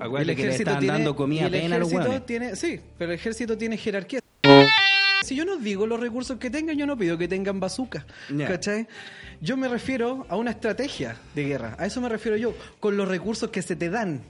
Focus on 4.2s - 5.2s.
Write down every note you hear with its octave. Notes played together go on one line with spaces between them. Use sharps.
C#3 A#4
A4
G4